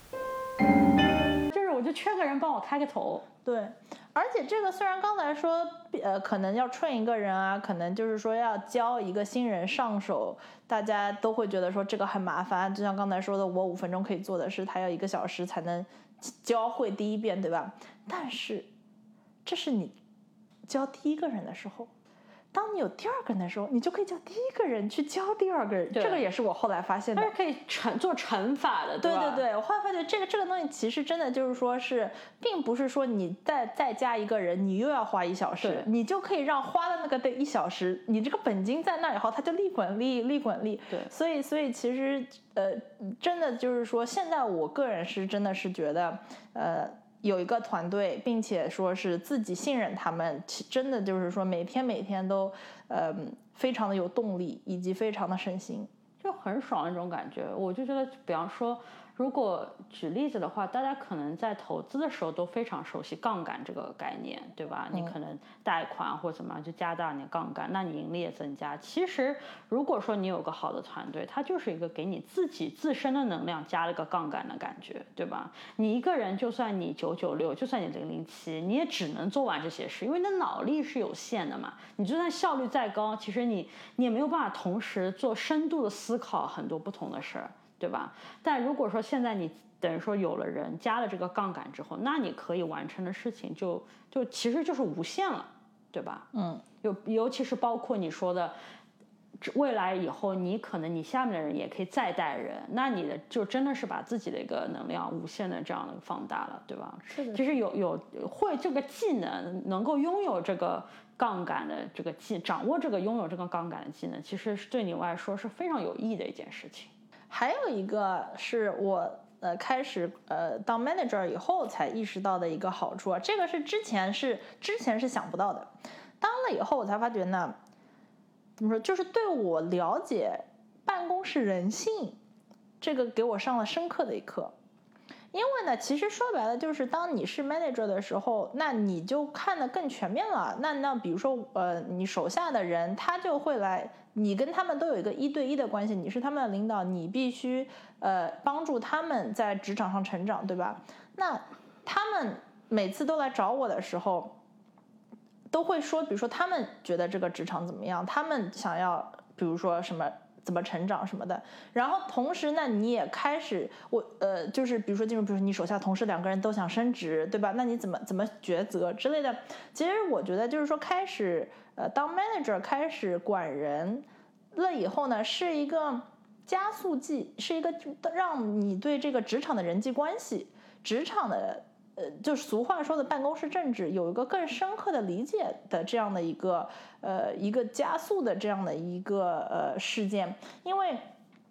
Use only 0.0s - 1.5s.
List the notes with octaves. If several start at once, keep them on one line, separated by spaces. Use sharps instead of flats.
C5
F#1 D2 G2 C#4 G5 C7
D#2 D#4 A6 D#7 F#7
D4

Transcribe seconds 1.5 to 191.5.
就是我就缺个人帮我开个头。对，而且这个虽然刚才说，呃，可能要 train 一个人啊，可能就是说要教一个新人上手，大家都会觉得说这个很麻烦。就像刚才说的，我五分钟可以做的事，他要一个小时才能教会第一遍，对吧？但是这是你教第一个人的时候。当你有第二个人的时候，你就可以叫第一个人去教第二个人。这个也是我后来发现的，是可以乘做乘法的，对对对。我后来发现这个这个东西其实真的就是说是，并不是说你再再加一个人，你又要花一小时，你就可以让花的那个的一小时，你这个本金在那以后，它就利滚利，利滚利。对，所以所以其实呃，真的就是说，现在我个人是真的是觉得呃。有一个团队，并且说是自己信任他们，真的就是说每天每天都，呃，非常的有动力，以及非常的省心，就很爽那种感觉。我就觉得，比方说。如果举例子的话，大家可能在投资的时候都非常熟悉杠杆这个概念，对吧？你可能贷款或怎么样就加大你的杠杆，那你盈利也增加。其实，如果说你有个好的团队，它就是一个给你自己自身的能量加了个杠杆的感觉，对吧？你一个人就算你九九六，就算你零零七，你也只能做完这些事，因为你的脑力是有限的嘛。你就算效率再高，其实你你也没有办法同时做深度的思考很多不同的事儿。对吧？但如果说现在你等于说有了人加了这个杠杆之后，那你可以完成的事情就就其实就是无限了，对吧？嗯，尤尤其是包括你说的未来以后，你可能你下面的人也可以再带人，那你的就真的是把自己的一个能量无限的这样的放大了，对吧？是的。其实有有会这个技能，能够拥有这个杠杆的这个技，掌握这个拥有这个杠杆的技能，其实是对你来说是非常有益的一件事情。还有一个是我呃开始呃当 manager 以后才意识到的一个好处，这个是之前是之前是想不到的，当了以后我才发觉呢，怎么说就是对我了解办公室人性这个给我上了深刻的一课。因为呢，其实说白了就是，当你是 manager 的时候，那你就看得更全面了。那那比如说，呃，你手下的人他就会来，你跟他们都有一个一对一的关系，你是他们的领导，你必须呃帮助他们在职场上成长，对吧？那他们每次都来找我的时候，都会说，比如说他们觉得这个职场怎么样，他们想要，比如说什么。怎么成长什么的，然后同时呢，你也开始我呃，就是比如说进入，比如说你手下同事两个人都想升职，对吧？那你怎么怎么抉择之类的？其实我觉得就是说，开始呃当 manager 开始管人 了以后呢，是一个加速剂，是一个让你对这个职场的人际关系、职场的。呃，就是俗话说的办公室政治，有一个更深刻的理解的这样的一个呃一个加速的这样的一个呃事件，因为